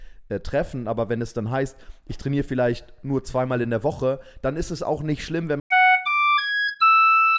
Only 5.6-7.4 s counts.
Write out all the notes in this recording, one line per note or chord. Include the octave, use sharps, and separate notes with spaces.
F#5
D6
G#6
E6